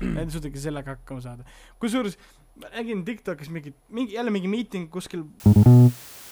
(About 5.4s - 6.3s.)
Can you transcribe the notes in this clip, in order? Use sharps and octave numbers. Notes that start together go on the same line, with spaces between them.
G#2
G#2
B2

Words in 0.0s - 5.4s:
Nad ei suudagi sellega hakkama saada. kusjuures ma nägin Tiktokis mingit, mingi, jälle mingi miiting kuskil,